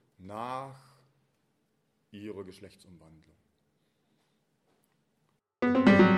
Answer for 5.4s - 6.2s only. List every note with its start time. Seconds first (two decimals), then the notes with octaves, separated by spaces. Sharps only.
5.62 B3
5.75 C4
5.87 G3
5.99 F#3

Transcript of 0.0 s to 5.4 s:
nach ihrer Geschlechtsumwandlung.